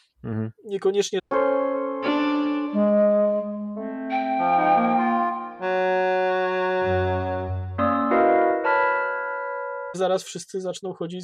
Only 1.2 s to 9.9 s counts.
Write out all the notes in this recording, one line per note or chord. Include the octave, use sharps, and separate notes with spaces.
C#4 A4 C5
D4
G#3
A3 C4
G5
F3
G#3 D#4
A#3
F4
F#3
F#2
A#3 C#4 D5 C6 D#6 E6
E4 F#4 A#4 B4 D#5 F5
B4 C#5 A5 B5 F6 B6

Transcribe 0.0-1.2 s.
Mhm. Niekoniecznie